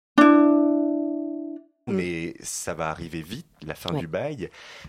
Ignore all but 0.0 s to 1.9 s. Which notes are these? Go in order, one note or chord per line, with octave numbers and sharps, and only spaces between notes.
D4 E4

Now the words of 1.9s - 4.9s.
mm. mais ça va arriver vite, la fin du bail.